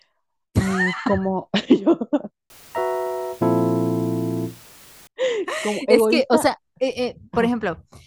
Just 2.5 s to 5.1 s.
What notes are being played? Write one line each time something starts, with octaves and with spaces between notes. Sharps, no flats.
F#4 B4 E5 A#5
A#2 F3 C4 E4 F4 A4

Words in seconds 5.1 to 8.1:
como Es que, o sea, eh, eh, por Ajá, ejemplo,